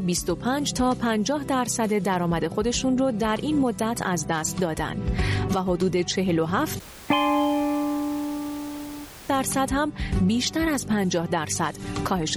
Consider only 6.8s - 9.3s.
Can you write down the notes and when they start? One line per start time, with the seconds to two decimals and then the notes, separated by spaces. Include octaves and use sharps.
7.10 D4 D5 G#5 C6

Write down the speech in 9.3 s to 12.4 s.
درصد هم بیشتر از 50 درصد کاهش